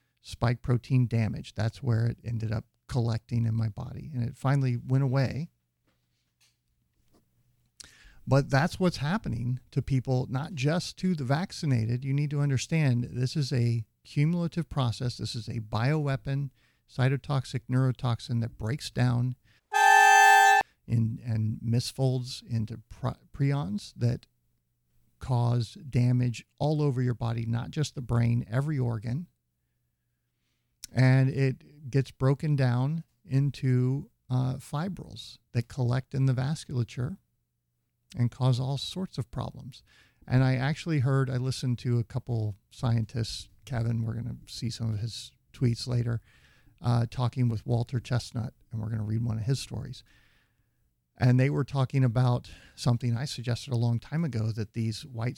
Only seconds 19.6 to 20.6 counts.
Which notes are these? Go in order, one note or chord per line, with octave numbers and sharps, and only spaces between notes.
G#4 G5 A5